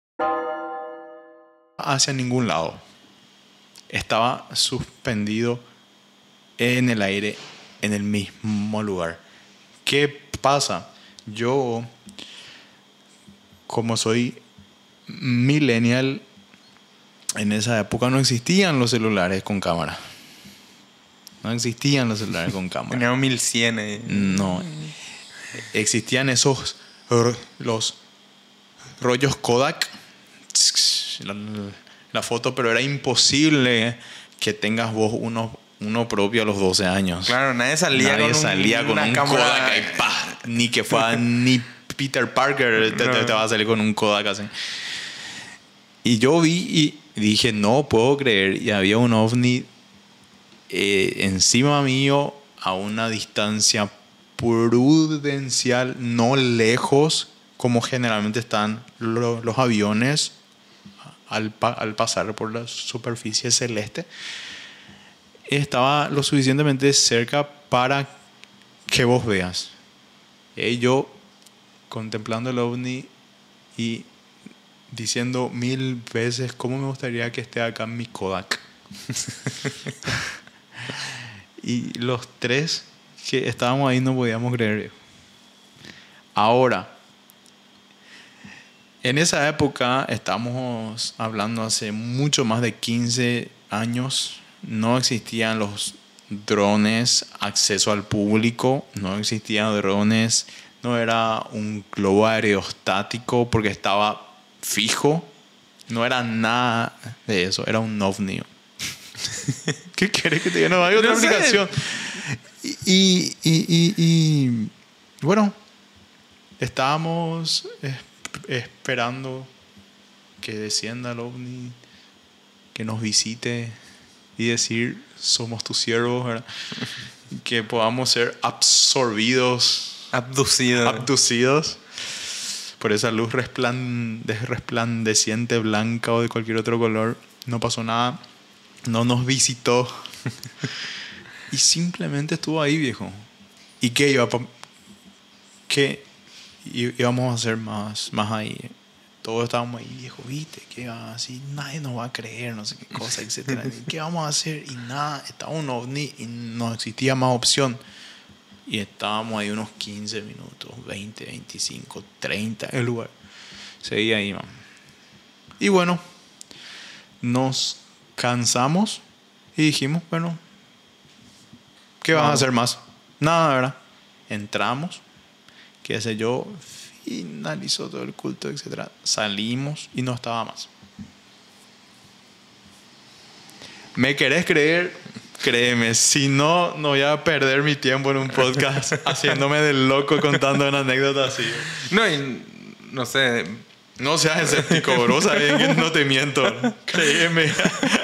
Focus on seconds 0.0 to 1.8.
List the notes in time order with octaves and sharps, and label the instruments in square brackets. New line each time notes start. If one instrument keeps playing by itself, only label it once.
[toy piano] E4 B4 D#5 G5 C6 D#6